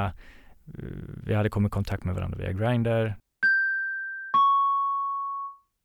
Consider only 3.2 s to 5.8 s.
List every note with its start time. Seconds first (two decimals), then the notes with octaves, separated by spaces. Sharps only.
3.43 G6
4.34 C#6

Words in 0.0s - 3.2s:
Eh, Vi hade kommit i kontakt med varandra via Grindr.